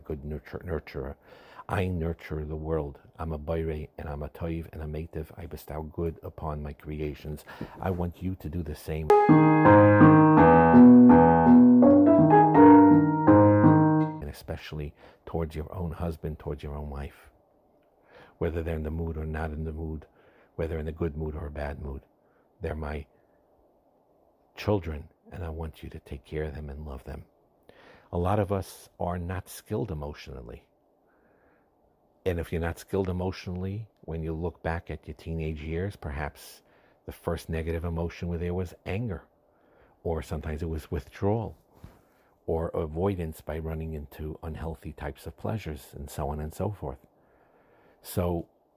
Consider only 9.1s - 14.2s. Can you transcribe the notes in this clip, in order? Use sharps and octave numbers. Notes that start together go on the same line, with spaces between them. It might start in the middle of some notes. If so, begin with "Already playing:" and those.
Already playing: G#4 G#5
D#3
G#2
D#3
E2
B2
E2
B2
G2 C#5
E4 E5
D#3
G#4 G#5
G2 A#4 A#5
D#3
G#2
D#3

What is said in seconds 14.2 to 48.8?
and especially towards your own husband, towards your own wife. Whether they're in the mood or not in the mood, whether in a good mood or a bad mood. They're my children, and I want you to take care of them and love them. A lot of us are not skilled emotionally. And if you're not skilled emotionally, when you look back at your teenage years, perhaps the first negative emotion where there was anger, or sometimes it was withdrawal, or avoidance by running into unhealthy types of pleasures, and so on and so forth. So